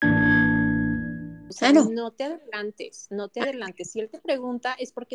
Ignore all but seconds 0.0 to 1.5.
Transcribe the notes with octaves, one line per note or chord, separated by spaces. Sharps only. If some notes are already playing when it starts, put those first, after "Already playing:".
A1 E3 A#3 D4 G#6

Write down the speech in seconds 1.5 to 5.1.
sea, Ah, no. no. te adelantes, no te adelantes. Si él te pregunta es porque